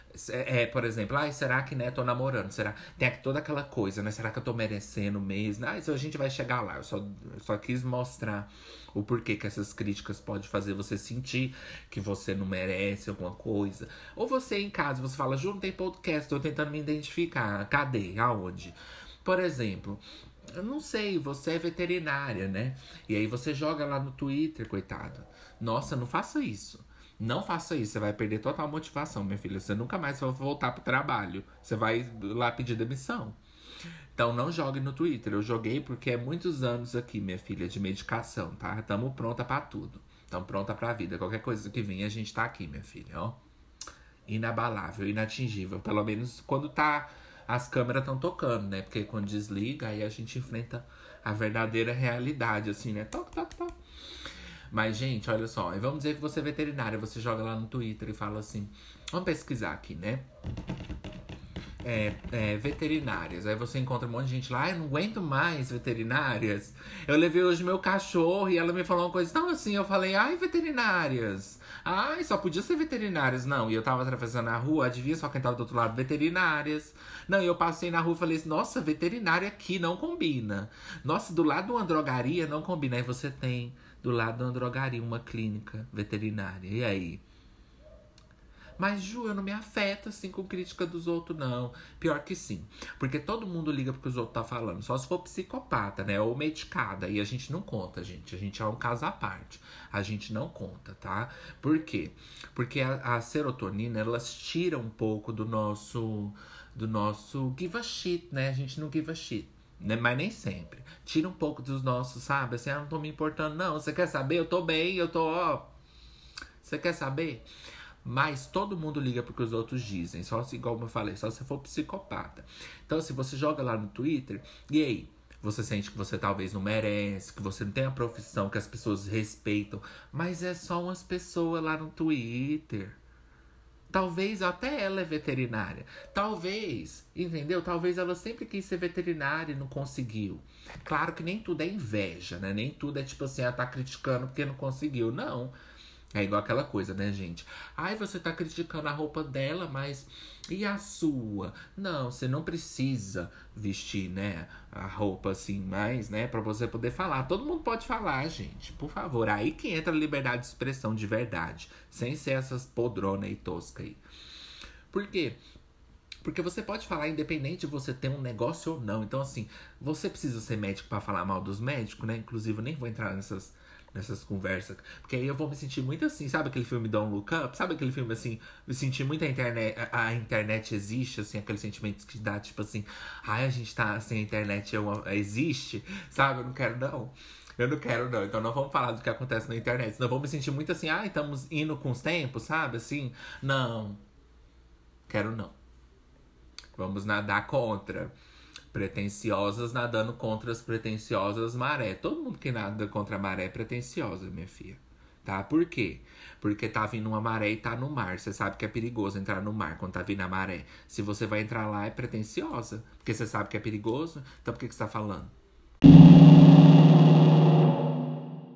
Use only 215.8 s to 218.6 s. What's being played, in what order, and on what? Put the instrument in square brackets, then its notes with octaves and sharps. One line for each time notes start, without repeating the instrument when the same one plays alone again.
[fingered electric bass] D#3 F3 B3 C#4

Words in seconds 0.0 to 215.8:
É, por exemplo, ai, será que né, tô namorando? Será? Tem toda aquela coisa, né? Será que eu tô merecendo mesmo? Ah, a gente vai chegar lá. Eu só, eu só quis mostrar o porquê que essas críticas podem fazer você sentir que você não merece alguma coisa. Ou você em casa, você fala, Ju, não tem podcast, tô tentando me identificar. Cadê? Aonde? Por exemplo, eu não sei, você é veterinária, né? E aí você joga lá no Twitter, coitado. Nossa, não faça isso. Não faça isso, você vai perder total motivação, minha filha. Você nunca mais vai voltar pro trabalho. Você vai lá pedir demissão. Então não jogue no Twitter. Eu joguei porque é muitos anos aqui, minha filha, de medicação, tá? Tamo pronta para tudo. Tamo pronta pra vida. Qualquer coisa que venha, a gente tá aqui, minha filha, ó. Inabalável, inatingível. Pelo menos quando tá. As câmeras estão tocando, né? Porque quando desliga, aí a gente enfrenta a verdadeira realidade, assim, né? Toc, toc, toc. Mas, gente, olha só. Vamos dizer que você é veterinária, você joga lá no Twitter e fala assim: vamos pesquisar aqui, né? É, é, veterinárias. Aí você encontra um monte de gente lá, eu não aguento mais veterinárias. Eu levei hoje meu cachorro e ela me falou uma coisa tão assim. Eu falei, ai, veterinárias. Ai, só podia ser veterinárias. Não, e eu tava atravessando a rua, adivinha só quem tava do outro lado? Veterinárias. Não, e eu passei na rua e falei assim, nossa, veterinária aqui não combina. Nossa, do lado de uma drogaria não combina. Aí você tem do lado de uma drogaria, uma clínica veterinária. E aí? Mas, Ju, eu não me afeta assim com crítica dos outros, não. Pior que sim. Porque todo mundo liga porque os outros tá falando. Só se for psicopata, né? Ou medicada. E a gente não conta, gente. A gente é um caso à parte. A gente não conta, tá? Por quê? Porque a, a serotonina, elas tiram um pouco do nosso. Do nosso give a shit, né? A gente não give a shit. Né? Mas nem sempre. Tira um pouco dos nossos, sabe? Assim, ah, não tô me importando. Não, você quer saber? Eu tô bem, eu tô, ó. Você quer saber? Mas todo mundo liga porque os outros dizem. Só se, igual eu falei, só se for psicopata. Então, se você joga lá no Twitter, e aí? Você sente que você talvez não merece, que você não tem a profissão que as pessoas respeitam. Mas é só umas pessoas lá no Twitter. Talvez até ela é veterinária. Talvez, entendeu? Talvez ela sempre quis ser veterinária e não conseguiu. Claro que nem tudo é inveja, né? Nem tudo é tipo assim, ela ah, tá criticando porque não conseguiu. Não. É igual aquela coisa, né, gente? Ai, você tá criticando a roupa dela, mas e a sua? Não, você não precisa vestir, né, a roupa assim mais, né, para você poder falar. Todo mundo pode falar, gente, por favor. Aí que entra a liberdade de expressão de verdade, sem ser essas podrona e tosca aí. Por quê? Porque você pode falar independente de você ter um negócio ou não. Então, assim, você precisa ser médico para falar mal dos médicos, né? Inclusive, eu nem vou entrar nessas nessas conversas. Porque aí eu vou me sentir muito assim, sabe aquele filme Don't Look Up? Sabe aquele filme assim, me sentir muito a internet, a, a internet existe, assim, aquele sentimento que dá, tipo assim, ai, a gente tá sem assim, a internet é uma, existe, sabe? Eu não quero, não. Eu não quero, não. Então não vamos falar do que acontece na internet. Senão eu vou me sentir muito assim, ai, estamos indo com os tempos, sabe? Assim, não. Quero não. Vamos nadar contra pretenciosas nadando contra as pretenciosas maré. Todo mundo que nada contra a maré é pretenciosa, minha filha. Tá? Por quê? Porque tá vindo uma maré e tá no mar. Você sabe que é perigoso entrar no mar quando tá vindo a maré. Se você vai entrar lá, é pretenciosa. Porque você sabe que é perigoso. Então por que, que você tá falando?